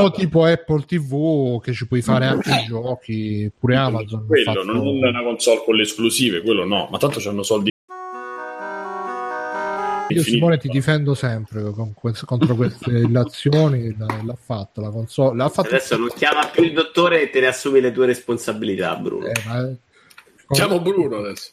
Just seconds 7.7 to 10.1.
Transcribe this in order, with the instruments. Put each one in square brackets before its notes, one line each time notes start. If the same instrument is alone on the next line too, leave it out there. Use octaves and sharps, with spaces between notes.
[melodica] F#4
B3
D#4
G3
F#4
B3
D#4
G3
G#4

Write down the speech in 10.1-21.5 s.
Io infiniti. Simone ti difendo sempre que- contro queste illazioni, l'ha, l'ha fatto la console, l'ha fatto Adesso non chiama più il dottore e te ne assumi le tue responsabilità, Bruno. eh, ma- con, Chiamo Bruno adesso.